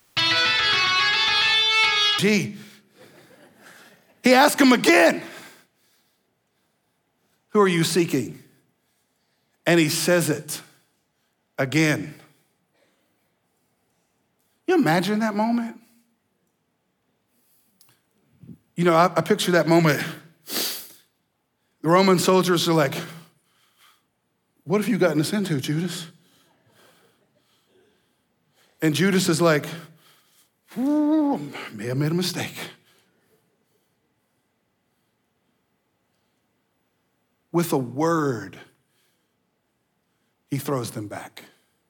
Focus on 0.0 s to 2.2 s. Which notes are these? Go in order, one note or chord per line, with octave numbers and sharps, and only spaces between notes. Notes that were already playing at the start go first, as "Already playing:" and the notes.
E4
B4
A4
G#4
F#4
F#4
G#4
A4
G#4
A4
G#4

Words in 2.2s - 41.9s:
He asked him again. Who are you seeking? And he says it again. You imagine that moment? You know, I, I picture that moment. The Roman soldiers are like, What have you gotten us into, Judas? And Judas is like, may have made a mistake. With a word, he throws them back.